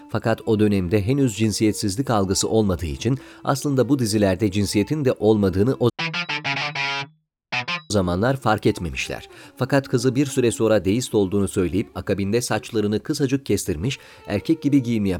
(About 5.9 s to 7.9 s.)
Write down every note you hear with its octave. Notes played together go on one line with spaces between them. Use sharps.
E3
F3
D3
C#3
C#3
D3
C#3
B2
F3